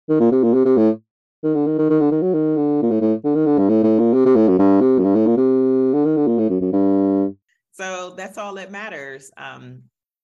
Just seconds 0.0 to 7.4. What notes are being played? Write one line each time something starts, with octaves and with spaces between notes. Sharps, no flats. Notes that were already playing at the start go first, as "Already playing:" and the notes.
D#3
A#2
C3
A#2
C3
C3
A2
D#3
D3
D#3
D#3
D#3
D3
D#3
F#3
D#3
D3
A#2
A2
A2
D3
D#3
D3
G2
A2
A2
A#2
C3
C3
A2
F#2
G2
C3
F#2
G2
A2
A#2
C3
D3
D#3
D3
A#2
A2
F#2
F#2
G2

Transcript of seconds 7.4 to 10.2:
So that's all that matters um,